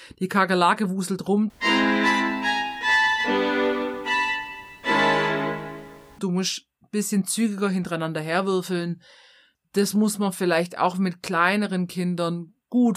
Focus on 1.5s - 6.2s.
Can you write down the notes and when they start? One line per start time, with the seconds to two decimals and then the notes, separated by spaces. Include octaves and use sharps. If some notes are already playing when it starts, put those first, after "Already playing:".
1.62 G#3 C4 E4 A#5 C6
2.03 A5 B5
2.43 G#5 A#5
2.84 A5 B5
3.25 G3 B3 D4
4.05 A5 B5
4.86 D#3 G#3 C#4 E4 A5 B5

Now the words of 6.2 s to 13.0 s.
du musst bisschen zügiger hintereinander herwürfeln. Das muss man vielleicht auch mit kleineren Kindern gut